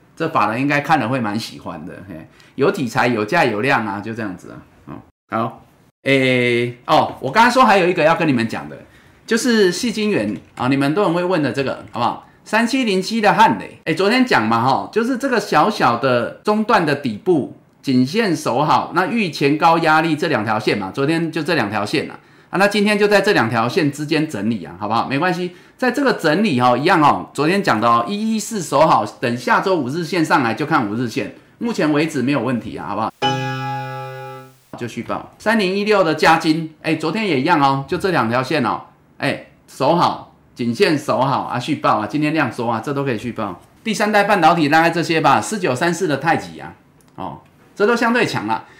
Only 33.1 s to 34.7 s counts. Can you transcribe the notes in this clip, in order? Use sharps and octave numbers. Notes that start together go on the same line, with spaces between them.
C3 G#5 F#7